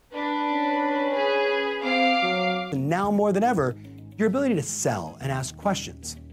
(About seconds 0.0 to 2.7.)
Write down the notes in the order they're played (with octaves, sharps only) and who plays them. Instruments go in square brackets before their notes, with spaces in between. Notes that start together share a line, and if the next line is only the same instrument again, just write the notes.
[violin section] D4 B4
[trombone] C#4
[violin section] G#4 B4
[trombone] C4 [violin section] F5 D6 C7
[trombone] F#3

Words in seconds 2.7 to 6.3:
And now more than ever, your ability to sell and ask questions.